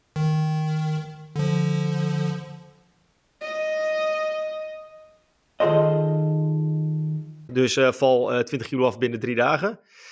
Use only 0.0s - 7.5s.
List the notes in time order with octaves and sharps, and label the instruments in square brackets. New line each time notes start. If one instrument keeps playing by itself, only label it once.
[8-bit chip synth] D#3
D3 F3
[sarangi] D#5
[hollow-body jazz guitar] D#3 F4 G#4 A4 C5 D#5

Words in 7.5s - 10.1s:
Dus eh, val eh, 20 kilo af binnen drie dagen.